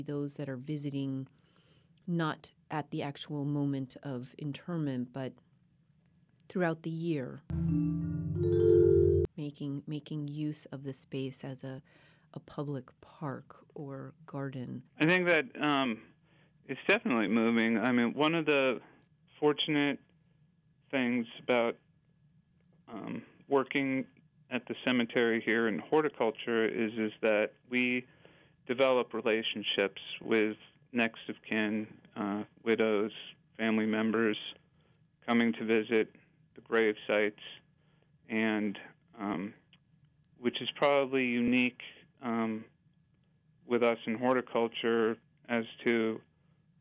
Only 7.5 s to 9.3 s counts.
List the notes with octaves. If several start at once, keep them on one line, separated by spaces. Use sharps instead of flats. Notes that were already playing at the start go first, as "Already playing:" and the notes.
Already playing: E2 C#3 E3
D4
G2 D3
F4
A4
G4
F4
F2 D3 G4